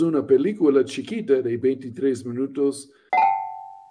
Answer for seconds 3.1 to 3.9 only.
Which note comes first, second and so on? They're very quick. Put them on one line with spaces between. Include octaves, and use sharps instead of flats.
F#5 A5 G5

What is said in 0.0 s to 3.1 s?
una película chiquita de 23 minutos